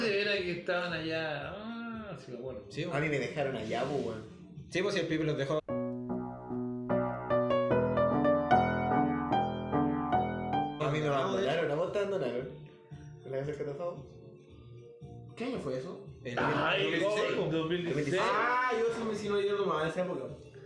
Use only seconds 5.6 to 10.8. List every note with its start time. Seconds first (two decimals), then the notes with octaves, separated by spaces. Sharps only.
5.69 B2 C#5
6.09 B1
6.50 B2
6.89 B1 D5
7.30 B2 D5
7.50 C#5
7.71 E1 B4
7.97 D5
8.11 E2 D3
8.24 D5
8.51 E1 F#5
8.91 E2 D3
9.31 E1 G5
9.72 E2 D3
10.12 E1 F#5
10.53 D3 G5